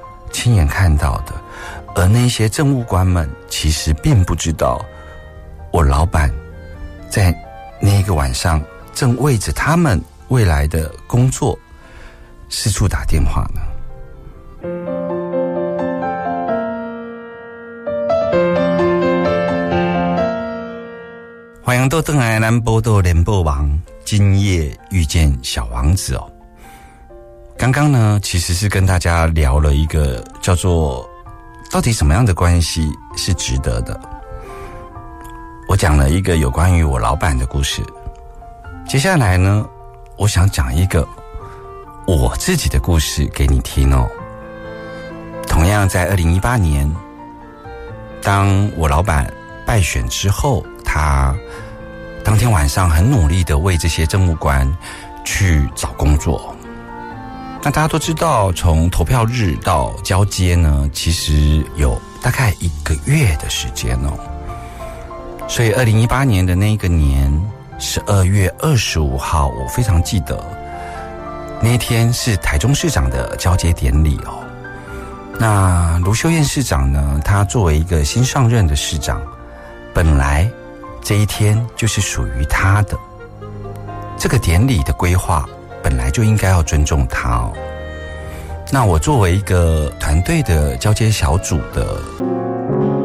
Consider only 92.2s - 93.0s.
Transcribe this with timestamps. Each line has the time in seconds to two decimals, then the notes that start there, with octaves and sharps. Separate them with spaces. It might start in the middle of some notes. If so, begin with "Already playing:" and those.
Already playing: A#2 F#3 C4 F#4 C#5
92.68 C#3 G#3 C4 F#4 C#5